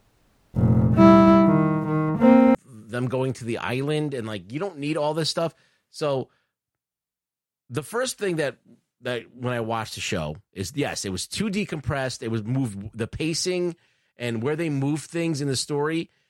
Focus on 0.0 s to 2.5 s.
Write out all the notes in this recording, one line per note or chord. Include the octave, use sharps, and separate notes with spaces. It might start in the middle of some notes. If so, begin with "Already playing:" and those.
F1 A#2
G3 E4
D#3
D#3
A#3 C4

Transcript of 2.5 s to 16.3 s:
them going to the island and like you don't need all this stuff. So the first thing that that when i watched the show is yes it was too decompressed. It was moved the pacing and where they moved things in the story